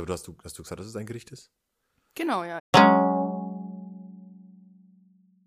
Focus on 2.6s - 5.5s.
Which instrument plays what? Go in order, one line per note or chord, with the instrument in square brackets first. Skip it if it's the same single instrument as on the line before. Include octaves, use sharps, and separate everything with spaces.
[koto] F#3 G#3 C#4